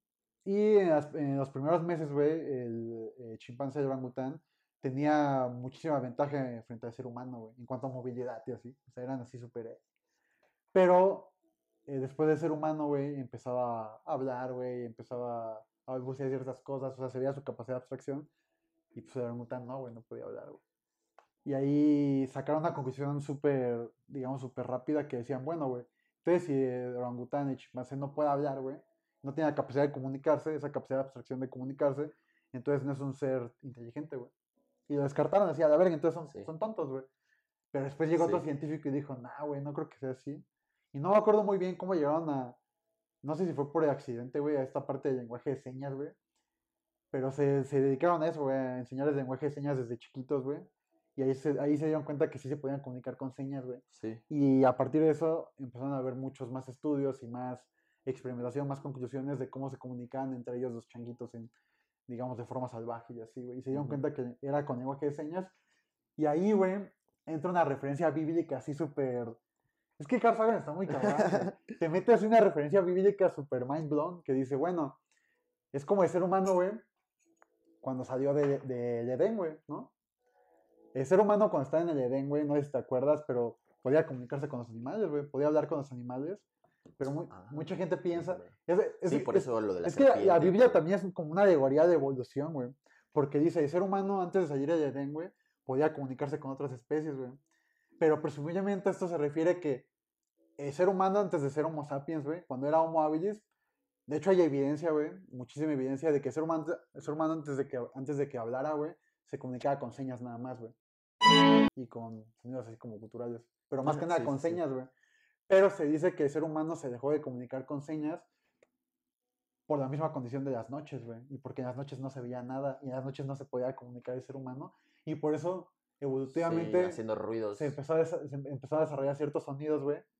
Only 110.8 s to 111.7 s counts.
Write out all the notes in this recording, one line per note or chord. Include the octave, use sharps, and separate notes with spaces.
E3 A3 C#4 B5